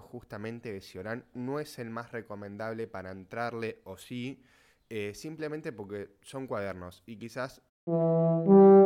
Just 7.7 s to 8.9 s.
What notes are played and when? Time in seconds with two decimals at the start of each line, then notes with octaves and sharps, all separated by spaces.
7.88 E3
8.47 G3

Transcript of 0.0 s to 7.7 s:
justamente de Cioran no es el más recomendable para entrarle o sí, eh, simplemente porque son cuadernos. Y quizás